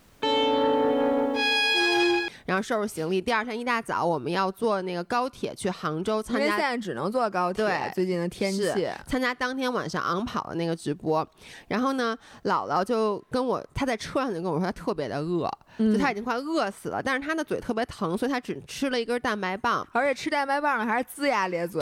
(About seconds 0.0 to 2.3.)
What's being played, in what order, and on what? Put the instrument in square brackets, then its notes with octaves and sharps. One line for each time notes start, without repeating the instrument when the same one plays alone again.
[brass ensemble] B3 C#4 D4 [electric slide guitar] A4
[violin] G#5
[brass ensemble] F4